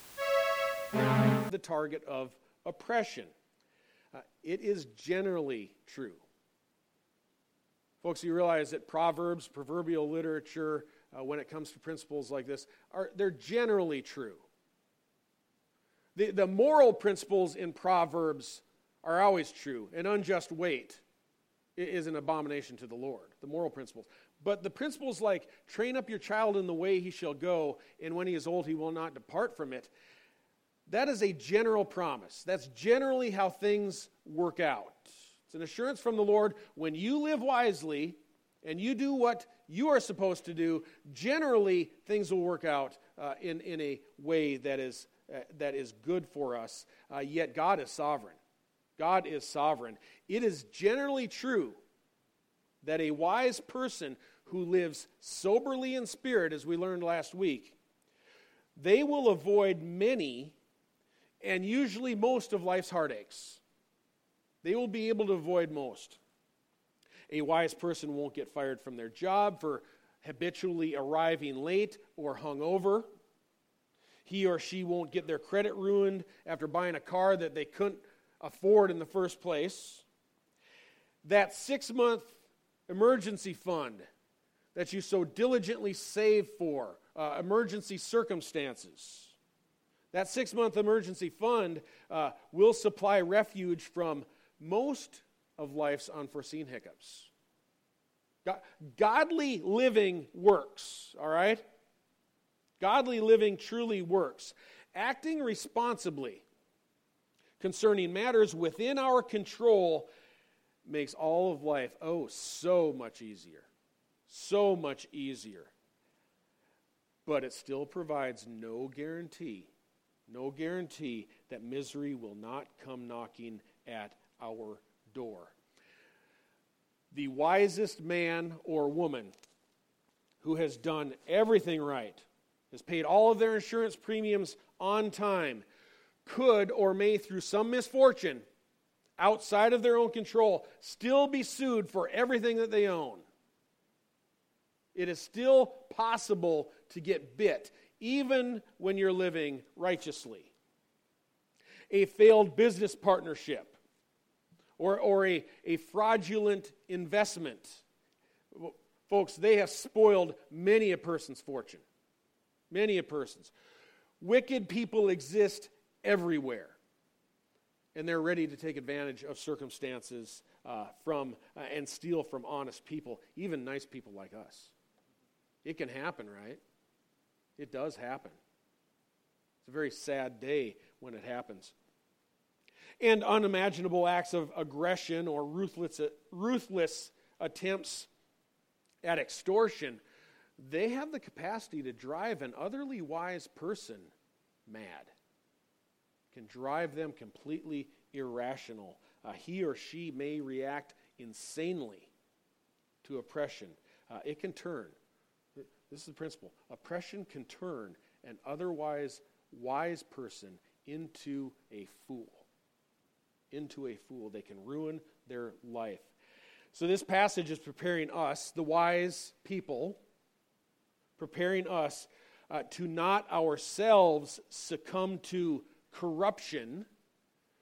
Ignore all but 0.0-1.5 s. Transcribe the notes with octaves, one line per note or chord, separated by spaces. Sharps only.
C#5 E5
C3 G#3 A3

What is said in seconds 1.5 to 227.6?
the target of oppression. It is generally true. Folks, you realize that proverbs, proverbial literature, uh, when it comes to principles like this, are they're generally true. The, the moral principles in proverbs are always true. An unjust weight is an abomination to the Lord, the moral principles. But the principles like train up your child in the way he shall go, and when he is old, he will not depart from it, that is a general promise. That's generally how things work out. It's an assurance from the Lord when you live wisely and you do what you are supposed to do, generally things will work out uh, in, in a way that is, uh, that is good for us. Uh, yet God is sovereign. God is sovereign. It is generally true that a wise person who lives soberly in spirit, as we learned last week, they will avoid many and usually most of life's heartaches. They will be able to avoid most. A wise person won't get fired from their job for habitually arriving late or hungover. He or she won't get their credit ruined after buying a car that they couldn't afford in the first place. That six month emergency fund that you so diligently save for, uh, emergency circumstances. That six month emergency fund uh, will supply refuge from most of life's unforeseen hiccups. godly living works, all right? Godly living truly works. Acting responsibly concerning matters within our control makes all of life, oh, so much easier. So much easier. But it still provides no guarantee, no guarantee that misery will not come knocking at our door. The wisest man or woman who has done everything right, has paid all of their insurance premiums on time, could or may, through some misfortune, outside of their own control still be sued for everything that they own. It is still possible to get bit, even when you're living righteously. A failed business partnership or, or a, a fraudulent investment. Folks, they have spoiled many a person's fortune. Many a person's. Wicked people exist everywhere. And they're ready to take advantage of circumstances uh, from uh, and steal from honest people, even nice people like us. It can happen, right? It does happen. It's a very sad day when it happens. And unimaginable acts of aggression or ruthless, ruthless attempts at extortion, they have the capacity to drive an otherly wise person mad. Can drive them completely irrational. Uh, he or she may react insanely to oppression. Uh, it can turn this is the principle. Oppression can turn an otherwise wise person into a fool. Into a fool. They can ruin their life. So, this passage is preparing us, the wise people, preparing us uh, to not ourselves succumb to corruption